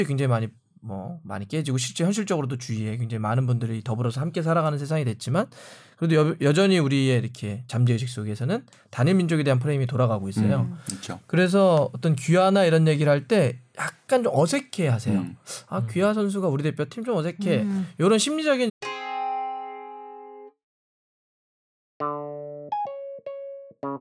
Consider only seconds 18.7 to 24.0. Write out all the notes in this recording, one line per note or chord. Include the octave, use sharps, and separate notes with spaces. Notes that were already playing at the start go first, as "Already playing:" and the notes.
C4 G#4
D3
G#5
C#5
C#5
C#3